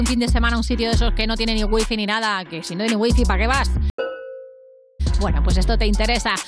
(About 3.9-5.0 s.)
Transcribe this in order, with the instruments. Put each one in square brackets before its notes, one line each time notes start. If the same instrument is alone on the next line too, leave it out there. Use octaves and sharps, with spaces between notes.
[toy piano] A#4 C5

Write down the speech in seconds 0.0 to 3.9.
un fin de semana a un sitio de esos que no tiene ni wifi ni nada? Que si no tiene wifi, ¿para qué vas?